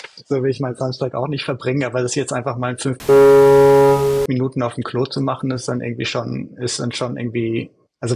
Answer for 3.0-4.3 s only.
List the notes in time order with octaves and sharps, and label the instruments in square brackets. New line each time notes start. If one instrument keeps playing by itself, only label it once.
[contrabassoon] C#3